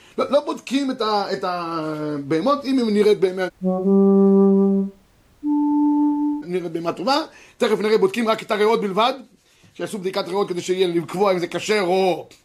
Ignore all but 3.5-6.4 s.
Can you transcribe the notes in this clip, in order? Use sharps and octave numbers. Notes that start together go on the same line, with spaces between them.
F#3
G3
D4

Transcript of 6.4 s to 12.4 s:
בהמה טובה, תכף נראה, בודקים רק את הריאות בלבד, שיעשו בדיקת ריאות כדי שיהיה לקבוע אם זה כשר או